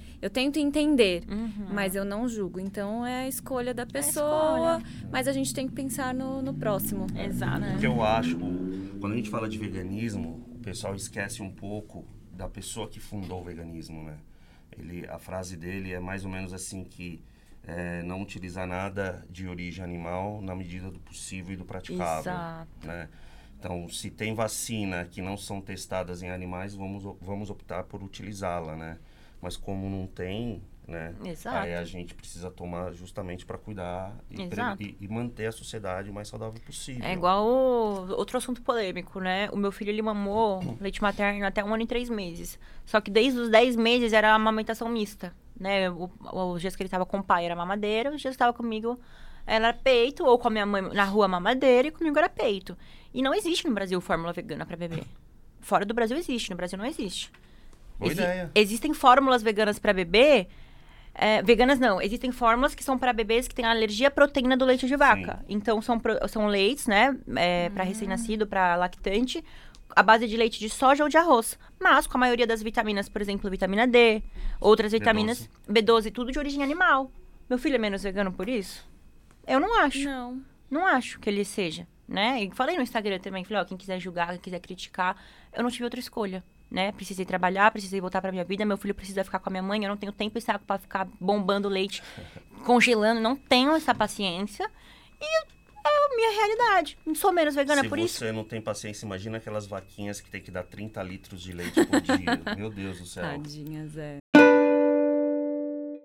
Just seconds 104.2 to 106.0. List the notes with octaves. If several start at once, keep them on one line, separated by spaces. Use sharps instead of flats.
D4 B4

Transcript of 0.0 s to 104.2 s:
eu tento entender, mas eu não julgo. Então é a escolha da pessoa, mas a gente tem que pensar no, no próximo. Exato. Porque eu acho, quando a gente fala de veganismo, o pessoal esquece um pouco da pessoa que fundou o veganismo, né? Ele, a frase dele é mais ou menos assim que é, não utilizar nada de origem animal na medida do possível e do praticável, Exato. né? Então, se tem vacina que não são testadas em animais, vamos, vamos optar por utilizá-la, né? Mas como não tem, né? Exato. Aí a gente precisa tomar justamente para cuidar e, e- e manter a sociedade o mais saudável possível. É igual o- outro assunto polêmico, né? O meu filho, ele mamou leite materno até um ano e três meses. Só que desde os 10 meses era amamentação mista, né? O- Os dias que ele tava com o pai era mamadeira, os dias que tava comigo era peito, ou com a minha mãe na rua mamadeira e comigo era peito. E não existe no Brasil fórmula vegana para bebê. Fora do Brasil existe, no Brasil não existe. Boa Exi- ideia. Existem fórmulas veganas para bebê. é, veganas não, existem fórmulas que são para bebês que têm alergia à proteína do leite de vaca. Então são, pro- são leites, né? É, para recém-nascido, para lactante, a base de leite de soja ou de arroz. Mas com a maioria das vitaminas, por exemplo, vitamina D, outras vitaminas, B12, tudo de origem animal. Meu filho é menos vegano por isso? Eu não acho. Não. Não acho que ele seja, né? E falei no Instagram também, falei, ó, quem quiser julgar, quem quiser criticar, eu não tive outra escolha, né? Precisei trabalhar, precisei voltar pra minha vida, meu filho precisa ficar com a minha mãe, eu não tenho tempo e saco pra ficar bombando leite, congelando, não tenho essa paciência. E é a minha realidade. Não sou menos vegana Se por isso. você não tem paciência, imagina aquelas vaquinhas que tem que dar 30 litros de leite por dia. Meu Deus do céu. Tadinhas, é.